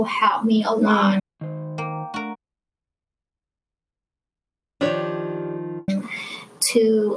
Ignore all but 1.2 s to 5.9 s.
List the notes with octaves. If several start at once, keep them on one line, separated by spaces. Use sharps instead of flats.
D#3 C5
A#3 G5
A3 D4 F#4 A#4
D#3 F3 D4 G4 C#5